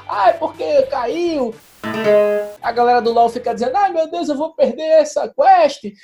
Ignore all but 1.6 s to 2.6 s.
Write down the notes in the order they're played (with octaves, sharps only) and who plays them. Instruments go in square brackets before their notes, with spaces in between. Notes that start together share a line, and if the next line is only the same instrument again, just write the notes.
[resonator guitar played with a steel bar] A2
A3
G#3